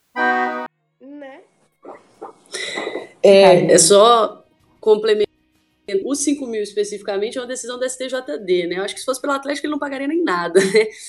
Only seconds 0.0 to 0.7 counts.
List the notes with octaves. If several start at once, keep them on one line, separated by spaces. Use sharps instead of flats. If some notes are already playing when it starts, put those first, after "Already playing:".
B3 D#4 F#4 G5 B5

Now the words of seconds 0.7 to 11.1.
Né? É, é só complementar. Os 5 mil especificamente é uma decisão da STJD, né? Eu acho que se fosse pelo Atlético ele não pagaria nem nada, né?